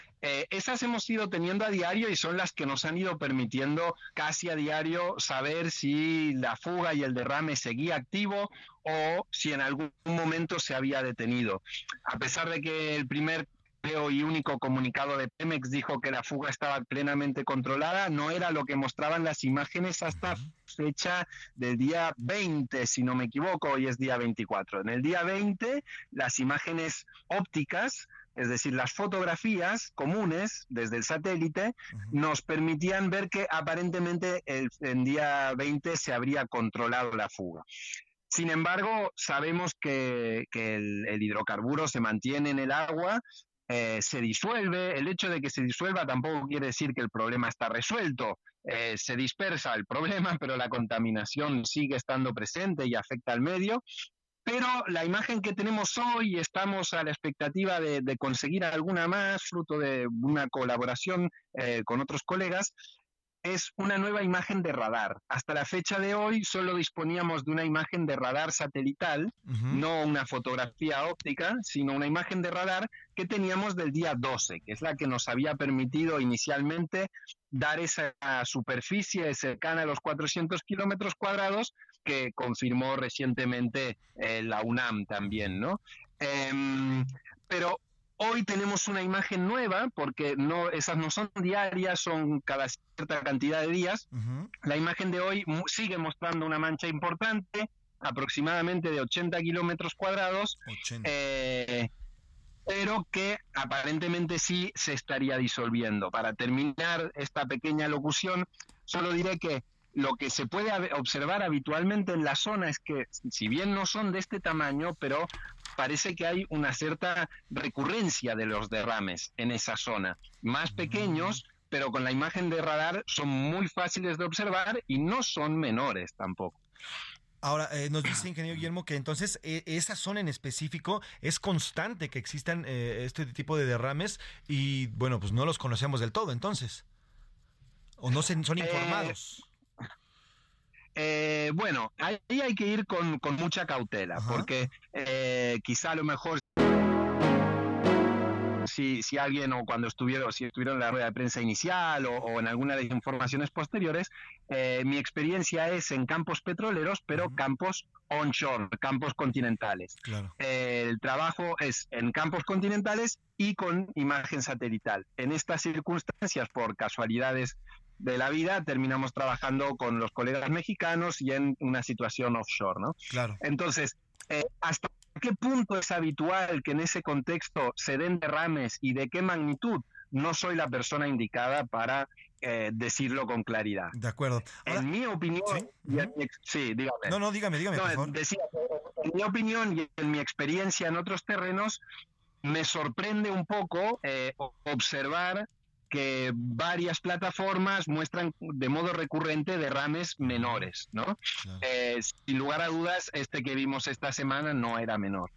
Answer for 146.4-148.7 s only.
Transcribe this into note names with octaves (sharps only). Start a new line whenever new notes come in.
E2 B2 G#3 C#4 E4
G#2 D#3 A#3 C#4
G#2 F#3 A#3 E4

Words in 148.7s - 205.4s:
si, si alguien o cuando estuvieron, si estuvieron en la rueda de prensa inicial o, en alguna de las informaciones posteriores, eh, mi experiencia es en campos petroleros, pero campos onshore, campos continentales. el trabajo es en campos continentales y con imagen satelital. En estas circunstancias, por casualidades de la vida terminamos trabajando con los colegas mexicanos y en una situación offshore, ¿no? Claro. Entonces, eh, ¿hasta qué punto es habitual que en ese contexto se den derrames y de qué magnitud? No soy la persona indicada para eh, decirlo con claridad. De acuerdo. en mi opinión, ¿Sí? dígame. No, no, dígame, dígame. en mi opinión y en mi experiencia en otros terrenos, me sorprende un poco eh, observar que varias plataformas muestran de modo recurrente derrames menores, ¿no? Eh, sin lugar a dudas, este que vimos esta semana no era menor.